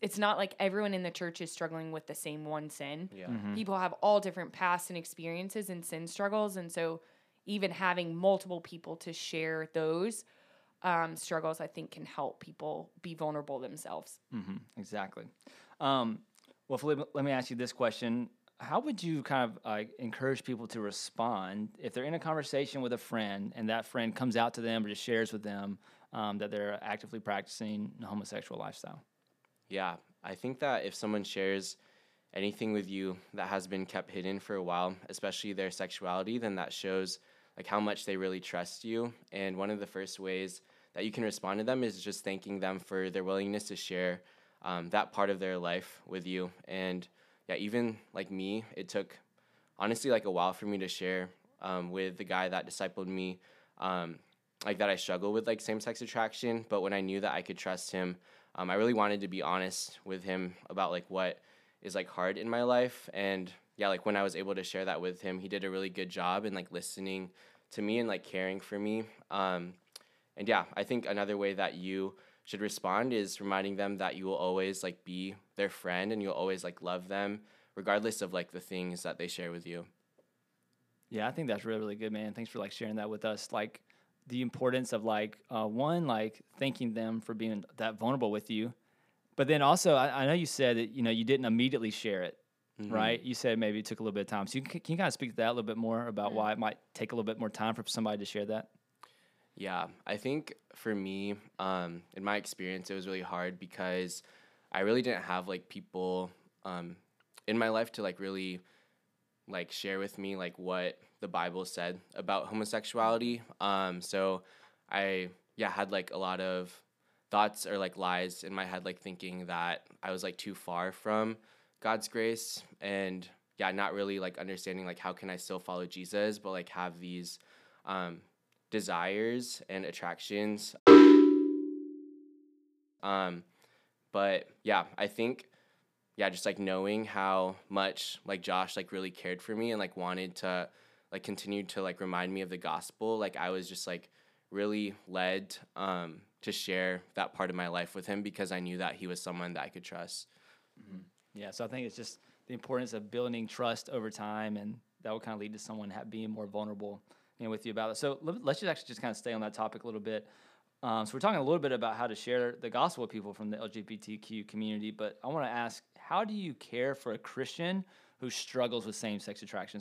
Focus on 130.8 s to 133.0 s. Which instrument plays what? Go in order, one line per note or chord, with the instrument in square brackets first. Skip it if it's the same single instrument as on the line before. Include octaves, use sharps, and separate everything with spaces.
[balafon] D4 E4 F#4 G4 A#4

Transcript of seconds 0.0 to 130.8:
It's not like everyone in the church is struggling with the same one sin. Yeah. People have all different pasts and experiences and sin struggles. And so, even having multiple people to share those um, struggles, I think, can help people be vulnerable themselves. Exactly. Um, well, Philip, let me ask you this question. How would you kind of uh, encourage people to respond if they're in a conversation with a friend and that friend comes out to them or just shares with them um, that they're actively practicing a homosexual lifestyle? Yeah, I think that if someone shares anything with you that has been kept hidden for a while, especially their sexuality, then that shows like how much they really trust you. And one of the first ways that you can respond to them is just thanking them for their willingness to share um, that part of their life with you. And yeah, even like me, it took honestly like a while for me to share um, with the guy that discipled me. Um, like that I struggle with like same sex attraction, but when I knew that I could trust him, um, I really wanted to be honest with him about like what is like hard in my life. And yeah, like when I was able to share that with him, he did a really good job in like listening to me and like caring for me. Um, and yeah, I think another way that you should respond is reminding them that you will always like be their friend and you'll always like love them regardless of like the things that they share with you. Yeah, I think that's really, really good, man. Thanks for like sharing that with us. Like the importance of like uh, one like thanking them for being that vulnerable with you, but then also I, I know you said that you know you didn't immediately share it, Mm-hmm. right? You said maybe it took a little bit of time. So you can, can you kind of speak to that a little bit more about why it might take a little bit more time for somebody to share that? Yeah, I think for me, um, in my experience, it was really hard because I really didn't have like people um, in my life to like really like share with me like what the Bible said about homosexuality. Um, so I yeah had like a lot of thoughts or like lies in my head, like thinking that I was like too far from God's grace and yeah, not really like understanding like how can I still follow Jesus, but like have these um, desires and attractions.